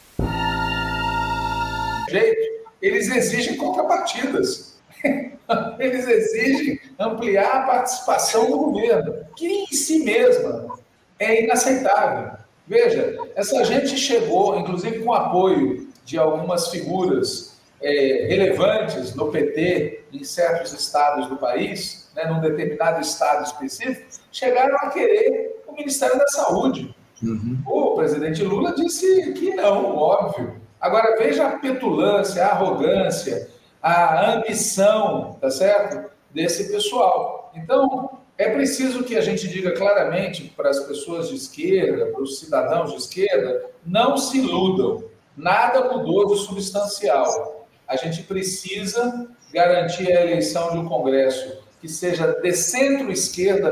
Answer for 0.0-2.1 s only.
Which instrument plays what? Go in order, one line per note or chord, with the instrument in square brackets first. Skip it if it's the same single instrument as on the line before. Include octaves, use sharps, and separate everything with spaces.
[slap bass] A1 C3 [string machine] A5 A#5 F6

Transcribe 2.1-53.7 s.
jeito, eles exigem contrapartidas. eles exigem ampliar a participação do governo, que em si mesma é inaceitável. Veja, essa gente chegou, inclusive com apoio de algumas figuras é, relevantes no PT em certos estados do país, né, num determinado estado específico, chegaram a querer o Ministério da Saúde. Uhum. O presidente Lula disse que não, óbvio. Agora veja a petulância, a arrogância, a ambição, tá certo? Desse pessoal. Então, é preciso que a gente diga claramente para as pessoas de esquerda, para os cidadãos de esquerda, não se iludam. Nada mudou de substancial. a gente precisa garantir a eleição de um Congresso que seja de centro-esquerda,